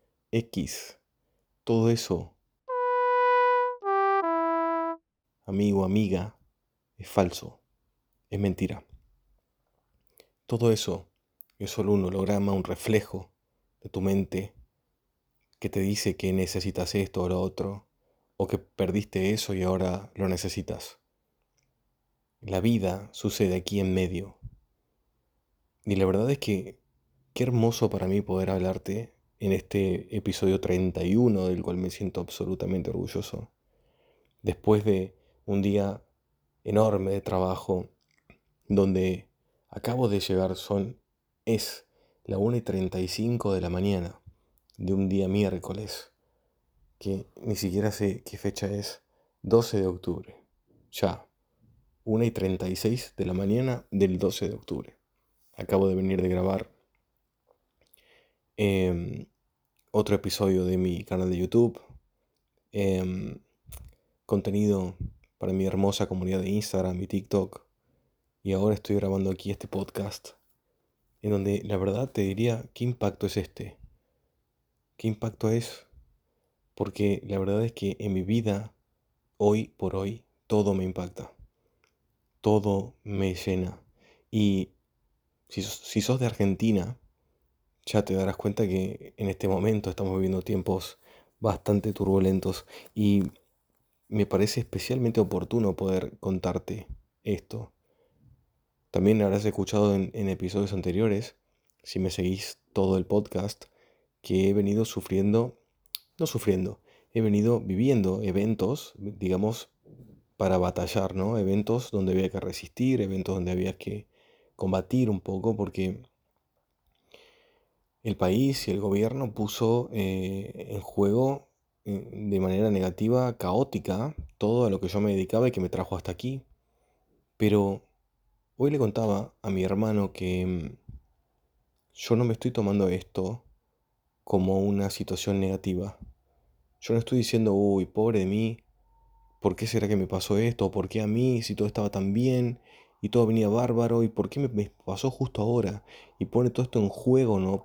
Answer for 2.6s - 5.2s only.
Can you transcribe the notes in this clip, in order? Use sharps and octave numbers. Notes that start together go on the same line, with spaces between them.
B4
G4
E4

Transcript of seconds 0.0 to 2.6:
X, todo eso,